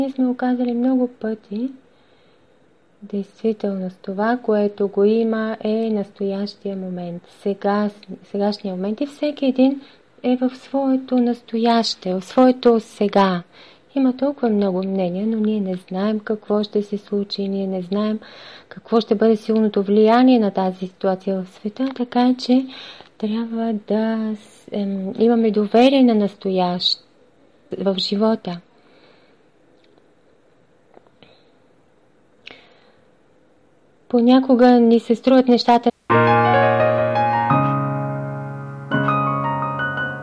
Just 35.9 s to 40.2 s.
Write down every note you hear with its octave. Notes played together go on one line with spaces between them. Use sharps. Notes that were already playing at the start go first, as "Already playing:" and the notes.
A#2 A#3 D#4 A#5
G#5
F#5
C#5
D#5
D#5
D#5
G#5
A#5
C#3 G#3 D#4 D#6
C#3 G#3 C#4 F#6
D#6
C#6
A#5
D#6
F#6
F#6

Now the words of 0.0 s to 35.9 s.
ние сме оказали много пъти, действителност това, което го има е настоящия момент, сега, сегашния момент и всеки един е в своето настояще, в своето сега. Има толкова много мнения, но ние не знаем какво ще се случи, ние не знаем какво ще бъде силното влияние на тази ситуация в света, така че трябва да имаме доверие на настоящ в живота. Понякога ни се струват нещата